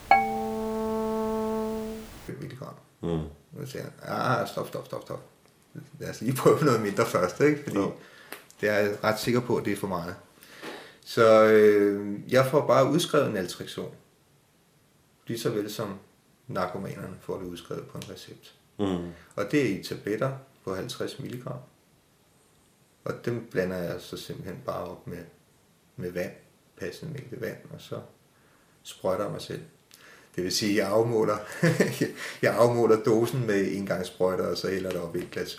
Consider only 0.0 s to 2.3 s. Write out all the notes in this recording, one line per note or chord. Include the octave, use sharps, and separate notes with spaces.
A3 G5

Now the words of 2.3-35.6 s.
mg. Mm. Og så sagde han, ah, stop, stop, stop, stop. Lad os lige prøve noget mindre først, ikke? Fordi no. det er jeg ret sikker på, at det er for meget. Så øh, jeg får bare udskrevet en altrektion. Lige så vel som narkomanerne får det udskrevet på en recept. Mm. Og det er i tabletter på 50 mg. Og dem blander jeg så simpelthen bare op med, med vand, passende mængde vand, og så sprøjter jeg mig selv. Det vil sige, at jeg afmåler, jeg afmåler dosen med en gang sprøjter, og så hælder det op i et glas